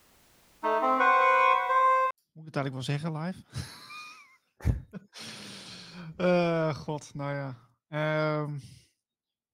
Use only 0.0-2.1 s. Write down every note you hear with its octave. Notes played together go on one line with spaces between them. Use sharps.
A3 D#4
C4
B4 C5 F#5 C#6
C5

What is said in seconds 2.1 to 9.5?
Moet ik het eigenlijk wel zeggen live? Eh, God, nou ja. Ehm,